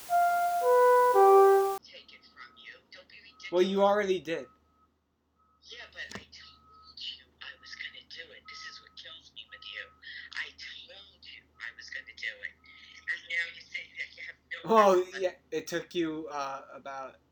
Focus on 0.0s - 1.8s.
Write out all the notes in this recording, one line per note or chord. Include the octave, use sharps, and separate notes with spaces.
F5
B4
G4